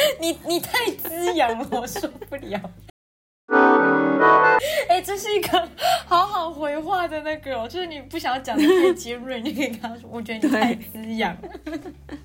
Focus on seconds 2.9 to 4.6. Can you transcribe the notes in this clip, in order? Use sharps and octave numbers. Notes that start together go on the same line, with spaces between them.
B3 C#4 D#4 G4 A4 B4
D#3 G3 C#4
E4 F#4 A4 B4 D#5
B4 C5 A5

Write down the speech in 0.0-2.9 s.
你你太滋养了，我受不了。